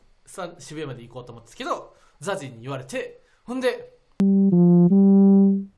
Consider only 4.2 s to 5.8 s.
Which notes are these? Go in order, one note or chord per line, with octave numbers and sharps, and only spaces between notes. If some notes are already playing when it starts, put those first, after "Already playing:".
Already playing: G3
F3
G3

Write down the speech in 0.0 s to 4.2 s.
さ渋谷まで行こうと思ってたけどザジーに言われてほんで